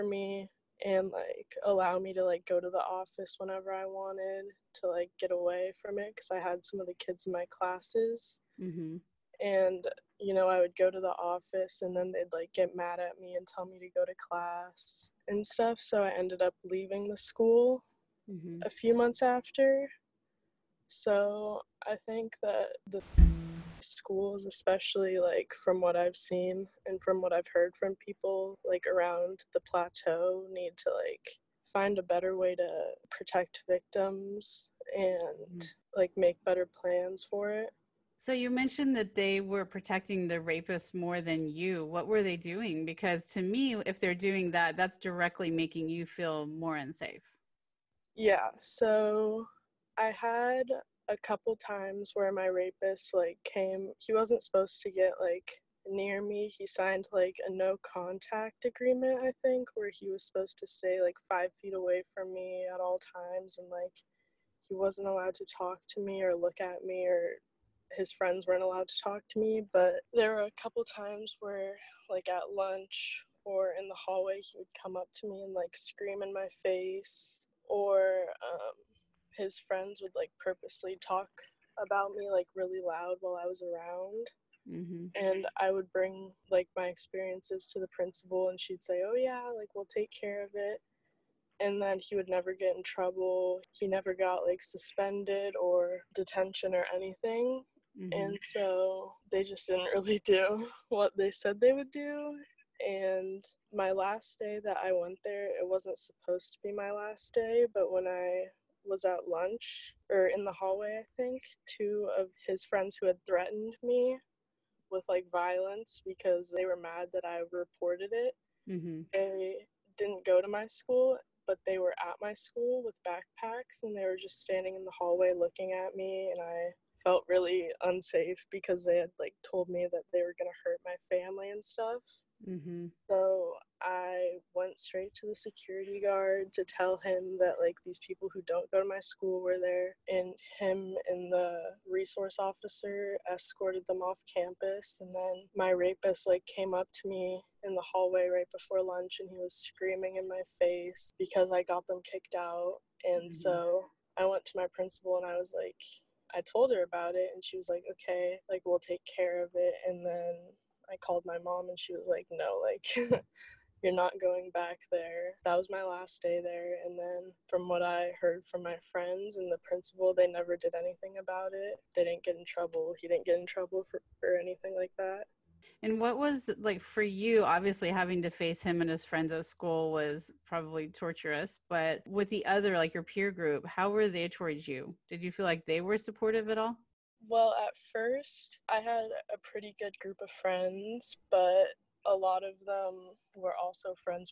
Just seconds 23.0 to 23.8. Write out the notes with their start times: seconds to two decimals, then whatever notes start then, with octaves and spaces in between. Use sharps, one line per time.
23.18 E3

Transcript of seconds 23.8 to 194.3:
schools, especially like from what I've seen and from what I've heard from people like around the plateau, need to like find a better way to protect victims and mm-hmm. like make better plans for it. So you mentioned that they were protecting the rapists more than you. What were they doing? Because to me, if they're doing that, that's directly making you feel more unsafe. Yeah. So I had a couple times where my rapist like came he wasn't supposed to get like near me he signed like a no contact agreement i think where he was supposed to stay like five feet away from me at all times and like he wasn't allowed to talk to me or look at me or his friends weren't allowed to talk to me, but there were a couple times where, like at lunch or in the hallway, he would come up to me and like scream in my face, or um, his friends would like purposely talk about me like really loud while I was around. Mm-hmm. And I would bring like my experiences to the principal, and she'd say, Oh, yeah, like we'll take care of it. And then he would never get in trouble. He never got like suspended or detention or anything. Mm-hmm. And so they just didn't really do what they said they would do. And my last day that I went there, it wasn't supposed to be my last day, but when I was at lunch or in the hallway, I think, two of his friends who had threatened me with like violence because they were mad that I reported it. Mm-hmm. They didn't go to my school, but they were at my school with backpacks and they were just standing in the hallway looking at me. And I felt really unsafe because they had like told me that they were gonna hurt my family and stuff. Mm-hmm. So I went straight to the security guard to tell him that like these people who don't go to my school were there, and him and the resource officer escorted them off campus. And then my rapist like came up to me in the hallway right before lunch, and he was screaming in my face because I got them kicked out. And mm-hmm. so I went to my principal and I was like, I told her about it and she was like, okay, like we'll take care of it. And then I called my mom and she was like, no, like you're not going back there. That was my last day there. And then from what I heard from my friends and the principal, they never did anything about it. They didn't get in trouble. He didn't get in trouble for, anything like that. And what was like for you? Obviously, having to face him and his friends at school was probably torturous. But with the other, like your peer group, how were they towards you? Did you feel like they were supportive at all? Well, at first, I had a pretty good group of friends, but a lot of them were also friends